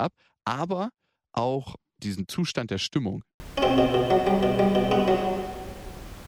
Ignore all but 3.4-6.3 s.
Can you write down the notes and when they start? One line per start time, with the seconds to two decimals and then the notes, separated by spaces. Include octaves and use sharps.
3.58 C#4
3.62 B2 C4
3.78 B2
3.94 B2
4.11 F#3
4.27 G3
4.43 B2
4.59 G3
4.75 B2
4.91 G2 B3
5.08 F#3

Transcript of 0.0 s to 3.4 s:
ab, aber auch diesen Zustand der Stimmung.